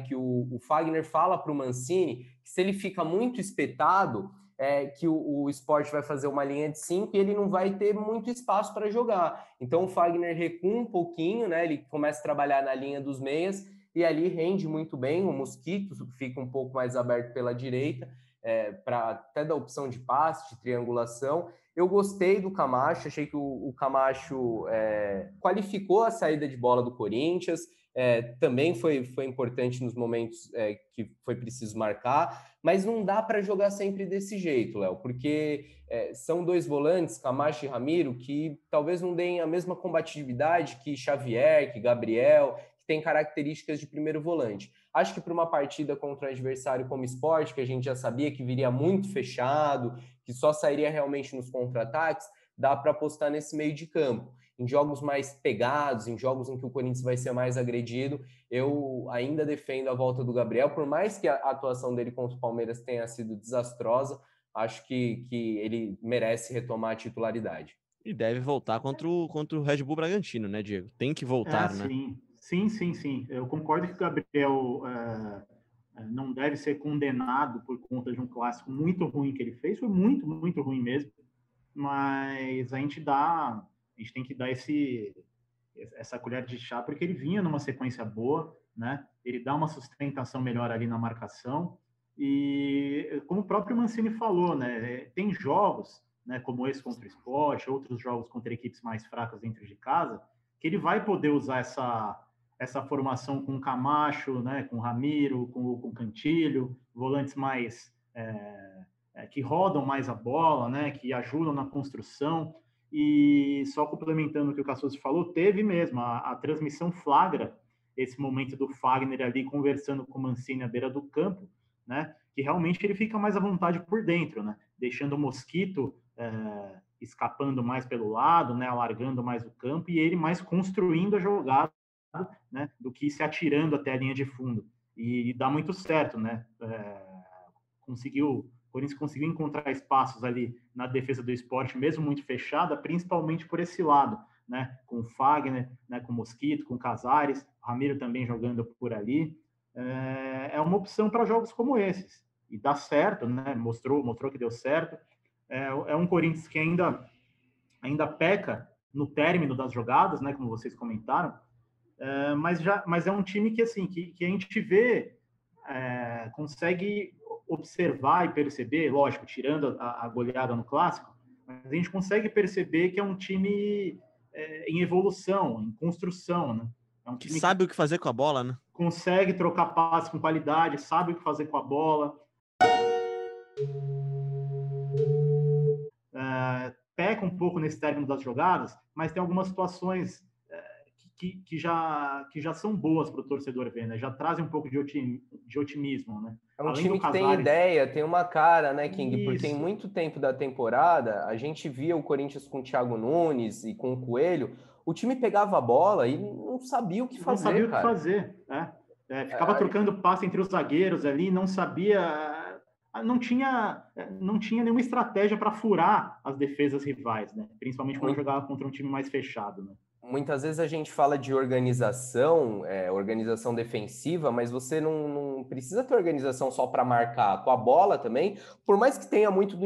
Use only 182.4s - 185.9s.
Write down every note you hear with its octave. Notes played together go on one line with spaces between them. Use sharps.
F#4 A#4 F#5
C#3
D3